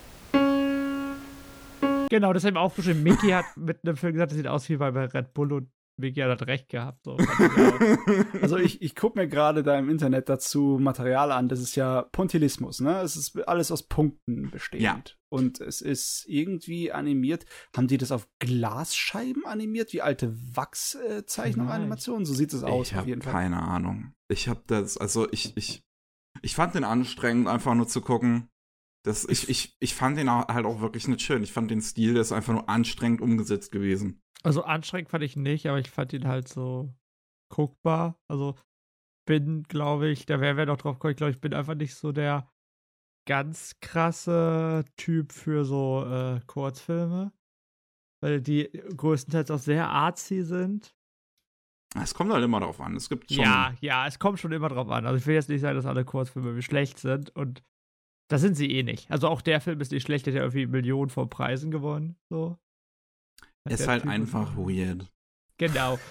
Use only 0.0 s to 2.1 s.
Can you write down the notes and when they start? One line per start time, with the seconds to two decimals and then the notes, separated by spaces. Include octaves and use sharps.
0.34 C#4
1.82 C#4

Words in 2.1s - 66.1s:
Genau, das habe ich mir aufgeschrieben. Mickey hat mit einem Film gesagt, das sieht aus wie bei Red Bull und Mickey hat recht gehabt. So. Also ich, ich gucke mir gerade da im Internet dazu Material an. Das ist ja Pontilismus, ne? Es ist alles aus Punkten bestehend. Ja. Und es ist irgendwie animiert. Haben die das auf Glasscheiben animiert, wie alte Wachszeichnung-Animationen? So sieht es aus, ich auf habe jeden Fall. keine Ahnung. Ich habe das, also ich, ich, ich fand den anstrengend, einfach nur zu gucken. Das, ich, ich, ich fand den auch- halt auch wirklich nicht schön. Ich fand den Stil, der ist einfach nur anstrengend umgesetzt gewesen. Also anstrengend fand ich nicht, aber ich fand ihn halt so guckbar. Also bin, glaube ich, da werden wir noch drauf kommen, ich glaube, ich bin einfach nicht so der ganz krasse Typ für so äh, Kurzfilme. Weil die größtenteils auch sehr artsy sind. Es kommt halt immer darauf an. Es gibt schon. Ja, ja, es kommt schon immer drauf an. Also ich will jetzt nicht sagen, dass alle Kurzfilme wie schlecht sind und das sind sie eh nicht. Also auch der Film ist nicht schlecht, der hat ja irgendwie Millionen von Preisen gewonnen. So. Ist halt Typ- einfach weird. Genau.